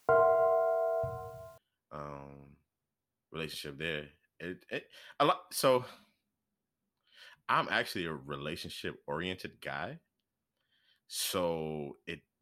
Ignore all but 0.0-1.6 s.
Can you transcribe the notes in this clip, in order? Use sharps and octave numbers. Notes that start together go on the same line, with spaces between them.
A#4 E5 F#5 C6 F6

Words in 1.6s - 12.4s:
Um, relationship there. It, it a lot. So I'm actually a relationship oriented guy. So it,